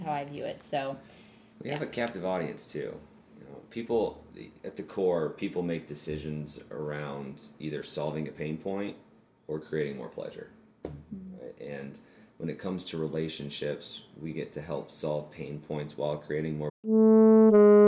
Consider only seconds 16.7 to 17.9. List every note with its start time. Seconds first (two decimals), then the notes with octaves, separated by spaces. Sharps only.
16.86 A3
17.52 G#3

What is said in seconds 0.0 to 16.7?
how I view it. So, We have a captive audience too. You know, people at the core, people make decisions around either solving a pain point or creating more pleasure. Right? And when it comes to relationships, we get to help solve pain points while creating more